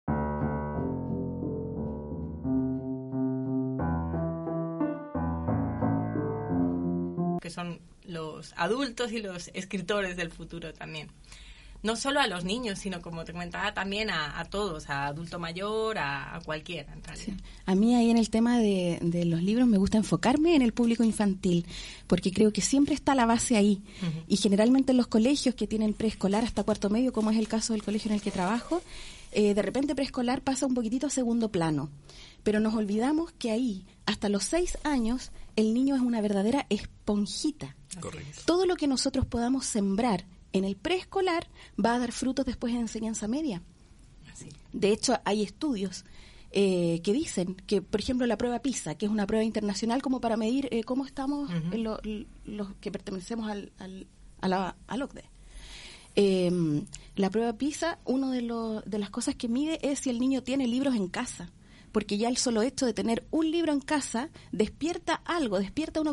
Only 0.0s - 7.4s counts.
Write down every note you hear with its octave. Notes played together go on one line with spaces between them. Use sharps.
D2
D2
F1
F1
D3
D2
E2
C3
C3
C3
C3
E2
E3
E3
D4
E2
A1
A1
D3
F2
F3
F3